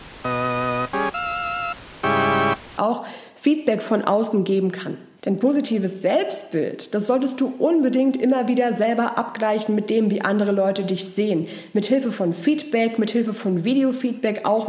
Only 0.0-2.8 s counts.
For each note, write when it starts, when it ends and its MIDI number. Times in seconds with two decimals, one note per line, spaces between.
0.25 0.85 47
0.25 0.85 75
0.93 1.09 55
0.93 1.09 61
0.93 1.09 68
1.14 1.72 77
1.14 1.72 88
2.03 2.53 44
2.03 2.53 49
2.03 2.53 55
2.03 2.53 64
2.03 2.53 79
2.03 2.53 85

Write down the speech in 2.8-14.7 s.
auch Feedback von außen geben kann. Denn positives Selbstbild, das solltest du unbedingt immer wieder selber abgleichen mit dem, wie andere Leute dich sehen. Mit Hilfe von Feedback, mit Hilfe von Videofeedback auch.